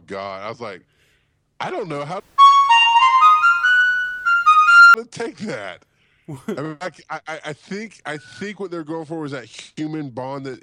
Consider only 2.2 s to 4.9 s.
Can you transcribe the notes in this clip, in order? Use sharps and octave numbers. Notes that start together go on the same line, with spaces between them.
C#6
A#5
A#5
C6
D#6
F6
F#6
F6
D#6
F6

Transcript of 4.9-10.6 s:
to take that. I, mean, I, I, I think I think what they're going for was that human bond that